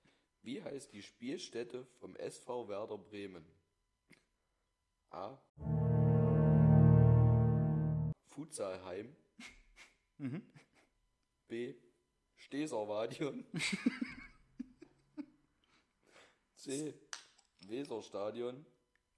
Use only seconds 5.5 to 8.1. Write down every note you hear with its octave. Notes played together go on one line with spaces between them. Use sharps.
D#2 A#2 D#3 A3